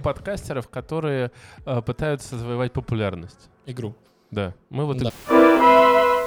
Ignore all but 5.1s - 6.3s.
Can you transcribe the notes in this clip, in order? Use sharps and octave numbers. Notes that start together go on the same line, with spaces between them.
C4 E4 A#4 B4 D5
B4 E5 B5 C6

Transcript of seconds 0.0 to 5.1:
подкастеров, которые э, пытаются завоевать популярность. Игру. Да, мы вот да,